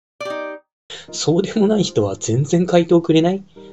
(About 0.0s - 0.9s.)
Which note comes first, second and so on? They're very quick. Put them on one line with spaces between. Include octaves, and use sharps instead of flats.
D5 G4 D#4